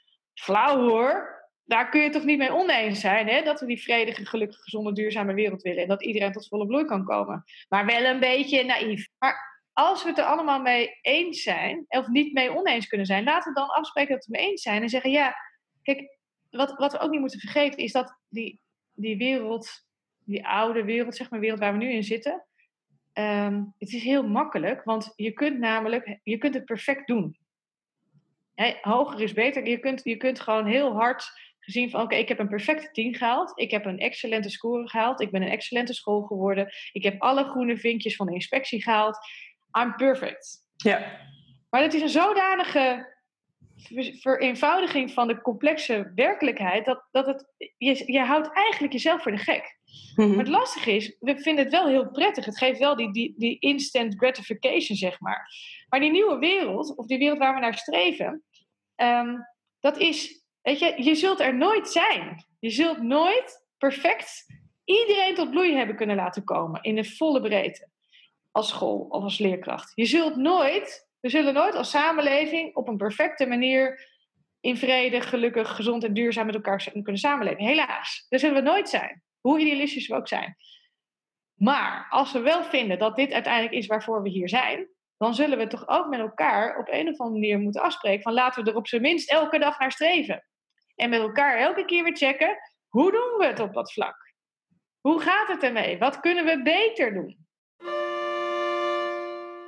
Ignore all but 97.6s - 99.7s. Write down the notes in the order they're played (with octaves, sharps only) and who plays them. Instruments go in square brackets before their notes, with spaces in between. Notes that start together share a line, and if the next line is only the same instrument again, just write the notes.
[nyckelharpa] F4 D5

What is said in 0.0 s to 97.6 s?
flauw hoor daar kun je toch niet mee oneens zijn, hè? dat we die vredige, gelukkige, gezonde, duurzame wereld willen. En dat iedereen tot volle bloei kan komen. Maar wel een beetje naïef. Maar als we het er allemaal mee eens zijn, of niet mee oneens kunnen zijn, laten we dan afspreken dat we het mee eens zijn. En zeggen, ja, kijk, wat, wat we ook niet moeten vergeten, is dat die, die wereld, die oude wereld, zeg maar, wereld waar we nu in zitten, ehm, het is heel makkelijk, want je kunt namelijk, je kunt het perfect doen. hoger is beter. Je kunt, je kunt gewoon heel hard gezien van oké, ik heb een perfecte 10 gehaald. Ik heb een excellente score gehaald. Ik ben een excellente school geworden. Ik heb alle groene vinkjes van de inspectie gehaald. I'm perfect. Ja. Maar het is een zodanige vereenvoudiging van de complexe werkelijkheid dat, dat het, je, je houdt eigenlijk jezelf voor de gek. Mhm. Maar het lastige is, we vinden het wel heel prettig. Het geeft wel die, die, die instant gratification, zeg maar. Maar die nieuwe wereld, of die wereld waar we naar streven, um, dat is Weet je, je zult er nooit zijn. Je zult nooit perfect iedereen tot bloei hebben kunnen laten komen in de volle breedte. Als school of als leerkracht. Je zult nooit, we zullen nooit als samenleving op een perfecte manier in vrede, gelukkig, gezond en duurzaam met elkaar kunnen samenleven. Helaas, dat zullen we nooit zijn. Hoe idealistisch we ook zijn. Maar als we wel vinden dat dit uiteindelijk is waarvoor we hier zijn, dan zullen we toch ook met elkaar op een of andere manier moeten afspreken van laten we er op zijn minst elke dag naar streven. En met elkaar elke keer weer checken, hoe doen we het op dat vlak? Hoe gaat het ermee? Wat kunnen we beter doen?